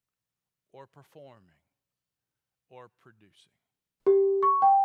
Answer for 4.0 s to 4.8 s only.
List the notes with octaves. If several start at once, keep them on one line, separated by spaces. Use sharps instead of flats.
G4
C#6
G5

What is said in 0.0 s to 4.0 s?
or performing or producing.